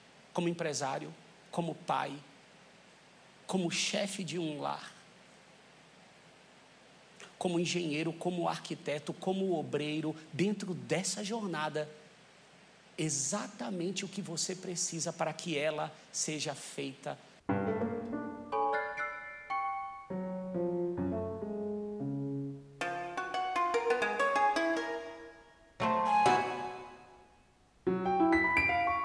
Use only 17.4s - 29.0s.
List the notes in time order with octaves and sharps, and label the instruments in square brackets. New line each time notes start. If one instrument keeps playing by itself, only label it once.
[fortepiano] G2
A3
A#3
D4
[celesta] A4 C#5 G#5 B5 C#6
D5 F6 F#6 A6 C7
E6 F#6 A6 C7 D7
G5 C#6 C#7
[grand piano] F#3
F3
F#2
A3
G#3
C#3
[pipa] F3
F#4
F#5
F4
A#4
B3
G#3
C#5
G#4
E4
A#4
[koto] F#3 A3 C5
[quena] G#5
[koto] B3 D#4 E4 [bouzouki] F#4
[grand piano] F#3
G5
E4
B6
B5
D7
F5
C#6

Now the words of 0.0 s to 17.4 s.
como empresário, como pai, como chefe de um lar, como engenheiro, como arquiteto, como obreiro, dentro dessa jornada, exatamente o que você precisa para que ela seja feita